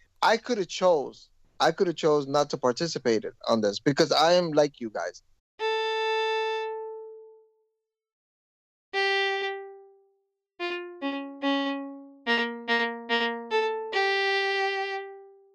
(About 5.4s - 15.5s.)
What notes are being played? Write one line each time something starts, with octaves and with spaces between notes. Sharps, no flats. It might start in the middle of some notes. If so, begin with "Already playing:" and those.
A4
G4
F4
C#4
C#4
A#3
A#3
A#3
A4
G4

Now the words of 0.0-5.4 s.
I could have chose. I could have chose not to participate on this because I am like you guys.